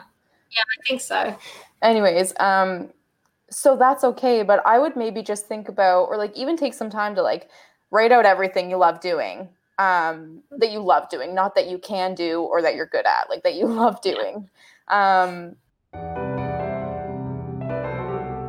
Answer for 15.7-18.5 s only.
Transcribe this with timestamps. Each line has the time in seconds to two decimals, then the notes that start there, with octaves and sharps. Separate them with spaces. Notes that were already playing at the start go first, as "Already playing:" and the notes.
15.93 E2 D5 F#5
16.15 C3 G3 B4 D5
16.38 E2 D5 F#5
16.59 C3 G3 C5 E5
16.82 E2 D5 F#5
17.03 C3 G3
17.25 E2
17.47 C3 G3
17.61 E5
17.69 C2 B4 D5
17.83 A4 C5
17.91 B2 F#3
17.98 F#4 A4
18.08 G4
18.13 C2 F#4 A4